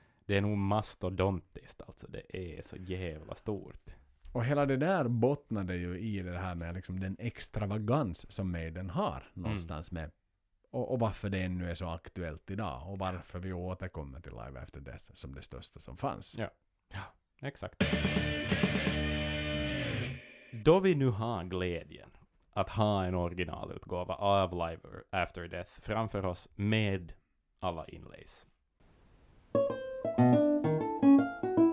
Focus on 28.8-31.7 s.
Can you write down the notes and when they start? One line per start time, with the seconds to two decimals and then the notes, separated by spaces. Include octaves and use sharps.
29.55 C#5
29.70 C5
30.04 E5
30.18 B2
30.33 D4
30.64 D#3
30.81 A4
31.02 C#4
31.19 F5
31.43 F#4
31.57 E4